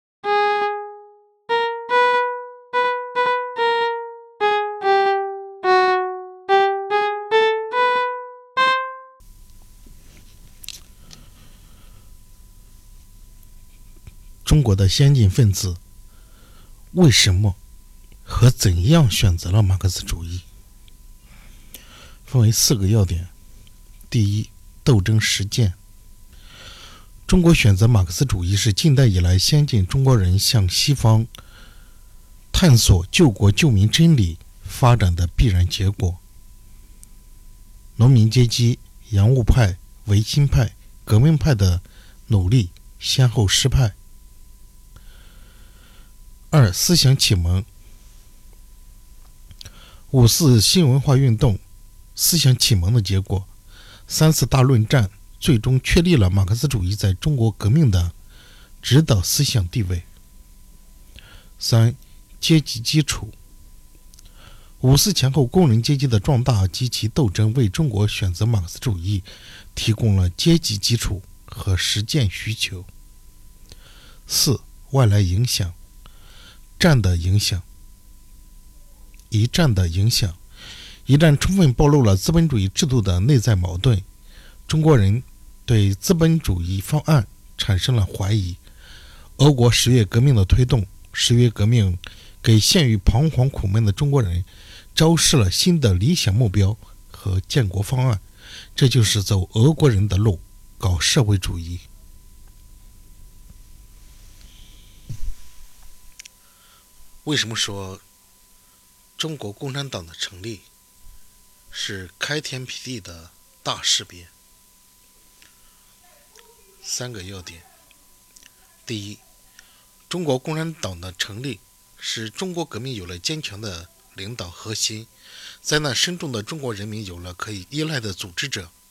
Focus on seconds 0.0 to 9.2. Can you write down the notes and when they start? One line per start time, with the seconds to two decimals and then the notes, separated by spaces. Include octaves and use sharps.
0.26 G#4
1.50 A#4
1.91 B4
2.74 B4
3.16 B4
3.58 A#4
4.41 G#4
4.83 G4
5.65 F#4
6.49 G4
6.91 G#4
7.32 A4
7.73 B4
8.57 C5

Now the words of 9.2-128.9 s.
中国的先进分子为什么和怎样选择了马克思主义？分为四个要点：第一，斗争实践。中国选择马克思主义是近代以来先进中国人向西方探索救国救民真理发展的必然结果。农民阶级、洋务派、维新派、革命派的努力先后失败。二、思想启蒙。五四新文化运动思想启蒙的结果，三次大论战。最终确立了马克思主义在中国革命的指导思想地位。三、阶级基础。五四前后工人阶级的壮大及其斗争，为中国选择马克思主义提供了阶级基础和实践需求。四、外来影响。战的影响。一战的影响。一战充分暴露了资本主义制度的内在矛盾，中国人。对资本主义方案产生了怀疑。俄国十月革命的推动，十月革命给陷于彷徨苦闷的中国人昭示了新的理想目标和建国方案，这就是走俄国人的路，搞社会主义。为什么说中国共产党的成立是开天辟地的大事变？三个要点：第一，中国共产党的成立使中国革命有了坚强的领导核心，灾难深重的中国人民有了可以依赖的组织者